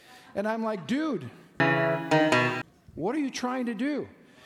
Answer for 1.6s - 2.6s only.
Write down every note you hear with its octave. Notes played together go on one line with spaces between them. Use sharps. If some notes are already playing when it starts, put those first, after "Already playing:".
Already playing: C#3 E3
D#3
B2